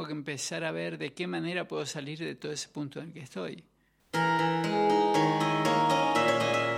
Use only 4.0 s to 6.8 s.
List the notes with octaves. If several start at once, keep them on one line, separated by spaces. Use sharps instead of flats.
E3 A#4
E3
G#3
D#4
D#3 C#5
E4 D#5
A#3 C#5
C#4 D#5
A#2 E5
C#5
A#2 D#5
E5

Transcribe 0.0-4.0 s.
que empezar a ver de qué manera puedo salir de todo ese punto en el que estoy.